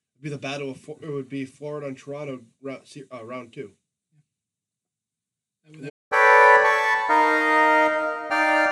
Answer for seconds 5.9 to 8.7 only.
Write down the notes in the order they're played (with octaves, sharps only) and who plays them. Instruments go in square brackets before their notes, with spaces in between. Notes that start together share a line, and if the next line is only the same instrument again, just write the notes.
[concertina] A4 B4 C#5 D5 G5 B5
A5 B5 C#6
D#4 A#4 D#5 F5
D#4 D5 F5 G5 F6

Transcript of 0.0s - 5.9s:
it'd be the battle of Flo- it would be Florida and Toronto round, se- uh, round two. That would, that